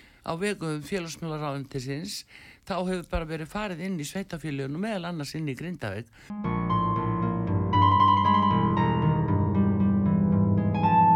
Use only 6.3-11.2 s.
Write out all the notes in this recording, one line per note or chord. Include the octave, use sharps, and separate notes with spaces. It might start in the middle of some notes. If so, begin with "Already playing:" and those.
Already playing: G#3
A#1 C#6
A2 C6
A#1
A#3
G2
G2 B5
C6
B5
G2 C6
B5
C6
G#3 B5
C6
B5
E1
E1 A#5
D#3
G2
G3
G3
E3
G#2
G#3
G#5
F3 A5